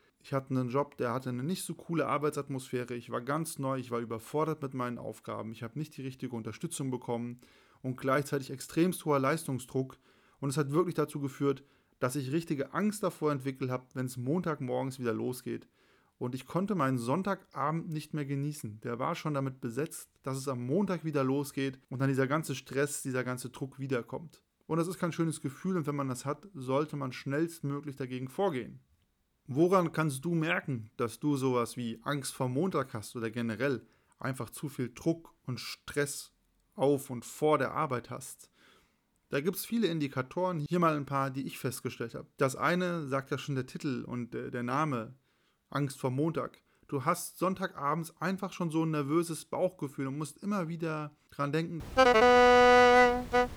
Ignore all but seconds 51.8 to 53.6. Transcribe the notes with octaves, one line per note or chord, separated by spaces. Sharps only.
C4
B3
A3
B3
B3